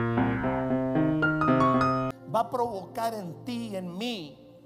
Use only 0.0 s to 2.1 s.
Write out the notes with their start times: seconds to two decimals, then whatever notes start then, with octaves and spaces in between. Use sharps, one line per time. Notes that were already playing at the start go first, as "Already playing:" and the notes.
Already playing: A#2
0.17 C2
0.43 C3
0.70 C3
0.95 D#3
1.22 D#3 F6
1.41 D#6
1.48 C3
1.60 C#6
1.74 C3
1.81 D#6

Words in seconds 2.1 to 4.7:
va a provocar en ti y en mí